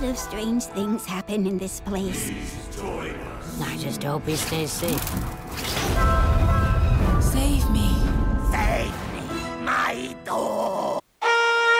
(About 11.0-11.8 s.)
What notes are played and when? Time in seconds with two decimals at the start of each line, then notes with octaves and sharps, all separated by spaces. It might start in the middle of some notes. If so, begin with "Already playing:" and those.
11.23 A#4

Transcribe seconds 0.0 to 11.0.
of strange things happen in this place. I just hope he stays safe. Mahito!